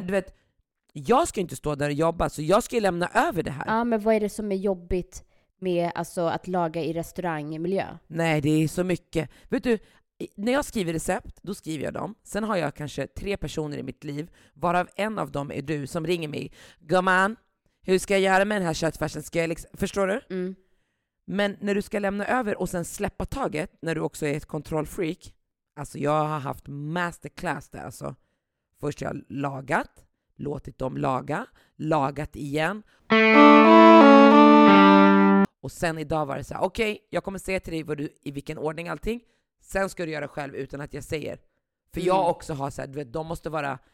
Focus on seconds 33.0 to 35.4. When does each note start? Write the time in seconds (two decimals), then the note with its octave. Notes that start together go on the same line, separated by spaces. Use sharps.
33.12 A3
33.35 D4
33.68 E4
34.01 C#4
34.35 D4
34.68 G3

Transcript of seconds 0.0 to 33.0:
men du vet, jag ska inte stå där och jobba, så jag ska ju lämna över det här. Ja, men vad är det som är jobbigt med alltså, att laga i restaurangmiljö? Nej, det är så mycket. Vet du, när jag skriver recept, då skriver jag dem. Sen har jag kanske tre personer i mitt liv, varav en av dem är du som ringer mig. Gumman, hur ska jag göra med den här köttfärsen? Ska jag liksom... Förstår du? Mm. Men när du ska lämna över och sen släppa taget, när du också är ett kontrollfreak, alltså jag har haft masterclass där alltså. Först har jag lagat, låtit dem laga, lagat igen